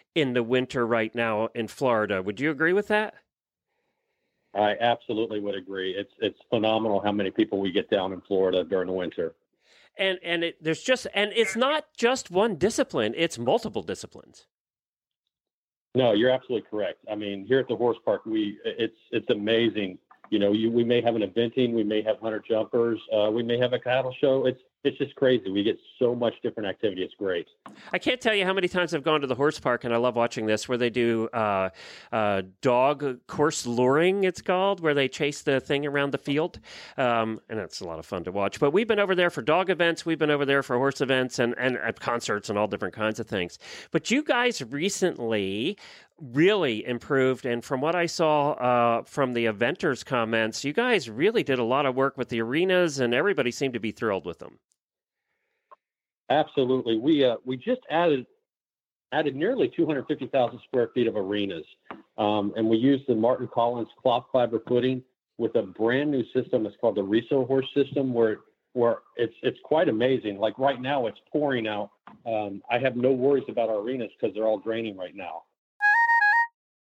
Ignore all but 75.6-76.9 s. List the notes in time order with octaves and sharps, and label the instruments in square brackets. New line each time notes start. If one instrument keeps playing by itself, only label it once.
[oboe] G#5
A#5
A#5
G#5
A#5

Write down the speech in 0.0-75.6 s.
in the winter right now in Florida. Would you agree with that? I absolutely would agree. It's it's phenomenal how many people we get down in Florida during the winter. And and it, there's just and it's not just one discipline; it's multiple disciplines. No, you're absolutely correct. I mean, here at the horse park, we it's it's amazing. You know, you, we may have an eventing, we may have hunter jumpers, uh, we may have a cattle show. It's it's just crazy. We get so much different activity. It's great. I can't tell you how many times I've gone to the horse park, and I love watching this, where they do uh, uh, dog course luring. It's called, where they chase the thing around the field, um, and it's a lot of fun to watch. But we've been over there for dog events, we've been over there for horse events, and and at concerts and all different kinds of things. But you guys recently really improved, and from what I saw uh, from the eventers' comments, you guys really did a lot of work with the arenas, and everybody seemed to be thrilled with them. Absolutely. We uh, we just added added nearly 250,000 square feet of arenas, um, and we used the Martin Collins cloth fiber footing with a brand new system. It's called the Reso Horse System, where where it's it's quite amazing. Like right now, it's pouring out. Um, I have no worries about our arenas because they're all draining right now.